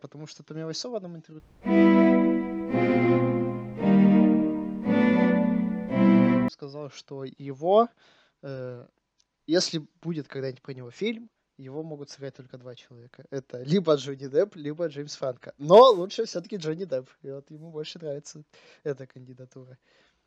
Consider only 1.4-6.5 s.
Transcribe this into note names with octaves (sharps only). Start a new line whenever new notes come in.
G3 B3 E4
B2 G#3 C4 F4
D#3 G3 A#3 D#4
A2 F#3 B3 D4
B2 G3 C4 E4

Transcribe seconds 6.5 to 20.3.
сказал, что его э, если будет когда-нибудь про него фильм, его могут сыграть только два человека. Это либо Джонни Депп, либо Джеймс Франко. Но лучше все-таки Джонни Депп. И вот ему больше нравится эта кандидатура.